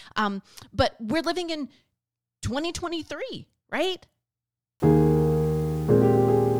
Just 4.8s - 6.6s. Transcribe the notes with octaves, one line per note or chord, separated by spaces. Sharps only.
D#2 D#3 A#3 G#4
A#2 G#3 C4 G#4
G4
G4
G#4